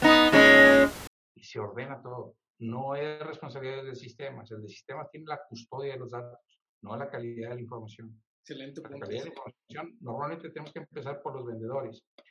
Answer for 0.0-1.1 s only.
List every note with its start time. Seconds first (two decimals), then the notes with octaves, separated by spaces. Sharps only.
0.02 B3 D#4
0.32 A#2 G#3 C#4